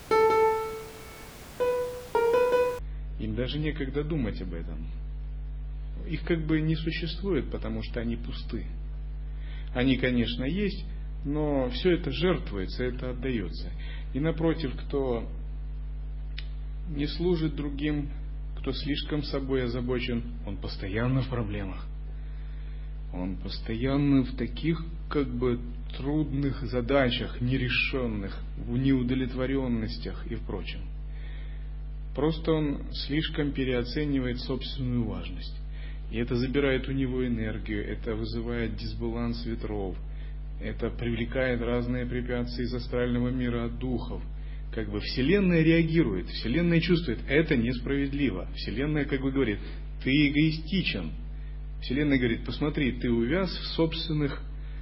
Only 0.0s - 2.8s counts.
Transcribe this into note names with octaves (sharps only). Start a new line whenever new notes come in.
A4
A4
B4
A#4
B4
B4